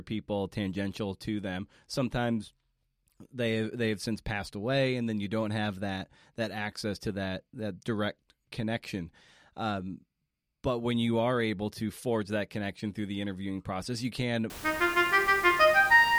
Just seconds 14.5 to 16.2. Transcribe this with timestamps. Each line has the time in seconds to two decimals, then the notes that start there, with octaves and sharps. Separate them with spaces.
14.64 D#4
14.80 F4
14.96 F4
15.12 G4
15.27 G4
15.43 F4
15.59 D#5
15.75 G5
15.91 A#5